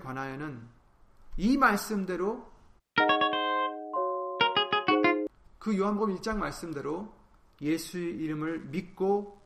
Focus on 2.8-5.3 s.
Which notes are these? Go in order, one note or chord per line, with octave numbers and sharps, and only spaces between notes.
D#4 G#4 A#4 D#5 F#5
C#5
C#5
C5
F#4 C#5 F5 C6
A#4
G#4
G#4
D#4 F#4 G#4 C5
F4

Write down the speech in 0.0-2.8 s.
관하여는 이 말씀대로